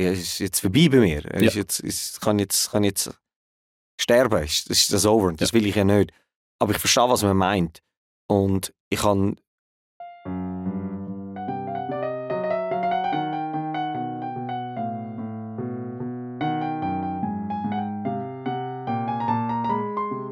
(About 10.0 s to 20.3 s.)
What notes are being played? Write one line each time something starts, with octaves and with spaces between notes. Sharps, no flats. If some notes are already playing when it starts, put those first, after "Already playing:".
Already playing: F5
F#2
G2
G2
F#5
C3 G5
F5
F#5
C3 D5
D#5
F#3 D#5
D#5
E5
F#3 F5
F5
F#5
G5
D#3 F#5
G5
D#3 G5
F#5
B2 F#5
G5
B2
F#5
A2 F5
A2
B2
B2
D#3 F#5
G5
F#2 G5
G5
G#2 G#5
G#5
G#2
F#5
G5
C3 F5
C3 F#5
A#2 G5
G#5
A#5
A#2 A5
A#5
A#5
G#3 B5
C6
C3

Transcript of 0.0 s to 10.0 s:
Ja, es ist jetzt vorbei bei mir. Es Ja. ist jetzt, es kann jetzt, kann jetzt sterben. Es ist- Das ist das over. Das will ich ja nicht. Aber ich verstehe, was man meint. Und ich habe